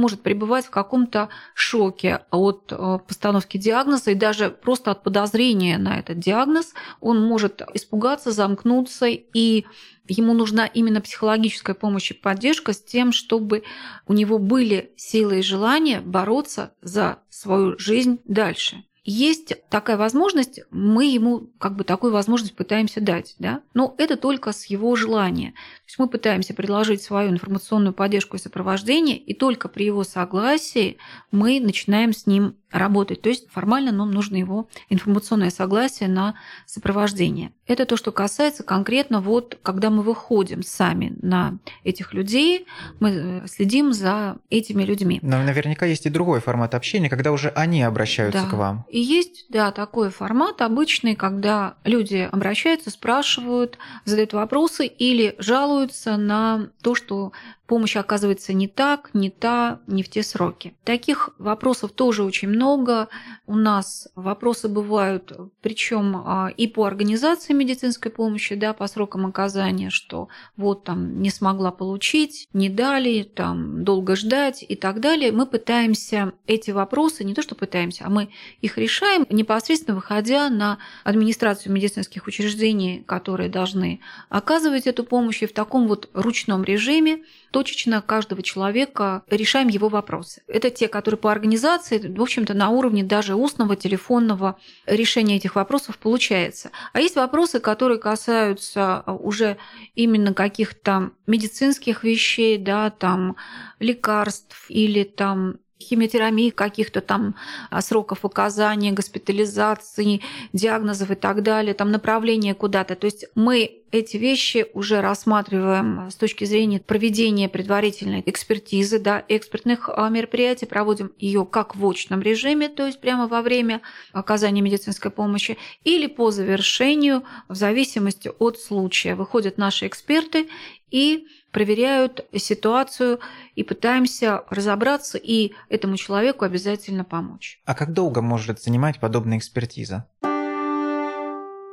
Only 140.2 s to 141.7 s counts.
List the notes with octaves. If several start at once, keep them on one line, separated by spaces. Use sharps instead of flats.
D4 G4